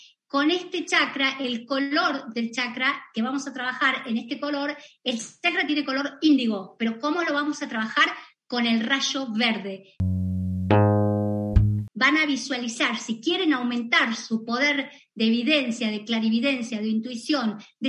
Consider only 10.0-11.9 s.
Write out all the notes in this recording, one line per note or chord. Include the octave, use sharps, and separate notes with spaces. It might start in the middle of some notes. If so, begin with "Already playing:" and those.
Already playing: F#2
G#2
G#2